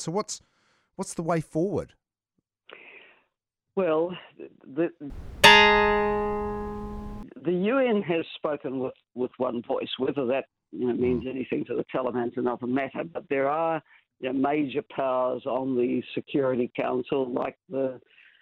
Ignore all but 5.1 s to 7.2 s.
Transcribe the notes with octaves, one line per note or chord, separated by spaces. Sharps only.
G#3 G#4 A5 A#5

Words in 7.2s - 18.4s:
the UN has spoken with, with one voice. Whether that you know, means mm. anything to the Taliban is another matter. But there are you know, major powers on the Security Council, like the